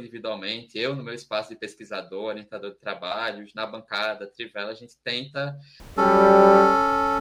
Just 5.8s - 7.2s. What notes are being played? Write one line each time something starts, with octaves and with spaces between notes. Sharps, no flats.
F#3 G3 C#4 A4